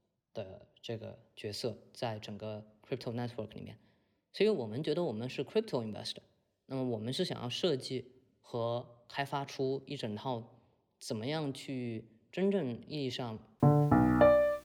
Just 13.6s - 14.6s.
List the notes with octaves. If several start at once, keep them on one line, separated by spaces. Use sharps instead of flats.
D3
B1
D5